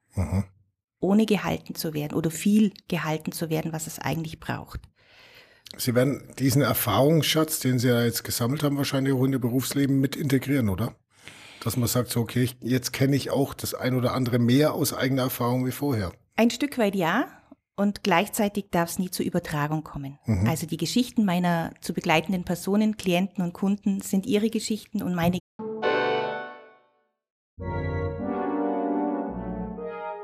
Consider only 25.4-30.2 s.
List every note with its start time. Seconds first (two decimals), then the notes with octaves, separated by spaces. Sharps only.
25.59 A3
25.83 B2 D3 A3 G4 C5 F#5 A5
27.57 G1 F2 A#4 C#5 B6
28.18 G3 A#3 B3 C#4 D4 F#4
29.25 A#1 F#3 A3
29.76 G#4 A#4 D#5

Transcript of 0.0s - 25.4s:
Mhm. ohne gehalten zu werden oder viel gehalten zu werden, was es eigentlich braucht. Sie werden diesen Erfahrungsschatz, den Sie ja jetzt gesammelt haben, wahrscheinlich auch in Ihr Berufsleben mit integrieren, oder? Dass man sagt, so, okay, jetzt kenne ich auch das ein oder andere mehr aus eigener Erfahrung wie vorher. Ein Stück weit ja. Und gleichzeitig darf es nie zur Übertragung kommen. Also die Geschichten meiner zu begleitenden Personen, Klienten und Kunden sind ihre Geschichten und meine